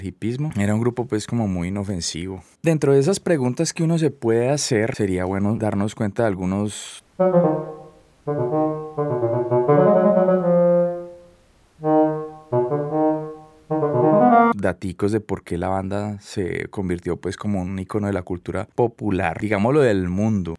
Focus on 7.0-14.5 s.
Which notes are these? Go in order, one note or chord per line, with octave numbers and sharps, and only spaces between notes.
F#3
F3
D#3
D3
B2
D#3
D3
B2
A#2
B2
B2
D3
F#3
G#3
F#3
G#3
F#3
F#3
F3
D#3
B2
D3
D#3
D#3
D3
B2
D#3
G#3
B3
A#3